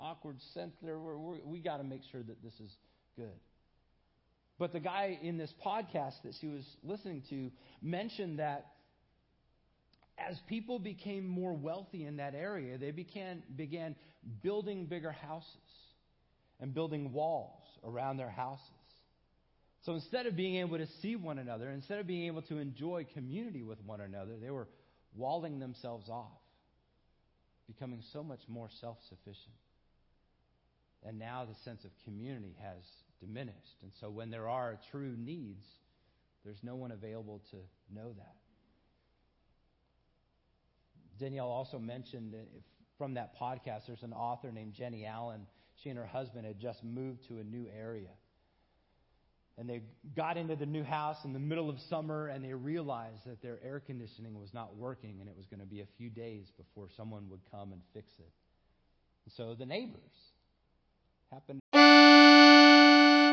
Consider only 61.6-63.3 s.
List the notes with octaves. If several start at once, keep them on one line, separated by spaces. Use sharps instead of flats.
D4 F#5